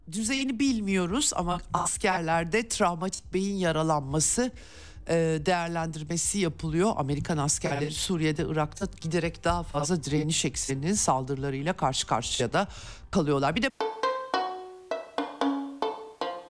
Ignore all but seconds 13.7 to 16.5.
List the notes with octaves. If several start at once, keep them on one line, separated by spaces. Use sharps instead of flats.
A4
C5
F#4
E5
D4
C#4
A4
F3